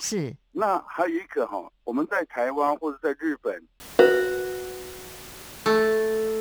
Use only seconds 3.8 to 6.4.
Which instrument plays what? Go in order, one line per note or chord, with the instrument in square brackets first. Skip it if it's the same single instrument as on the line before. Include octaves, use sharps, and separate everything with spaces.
[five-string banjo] F#4 [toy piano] B4
[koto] A3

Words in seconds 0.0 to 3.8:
是那还有一个哈，我们在台湾或者在日本。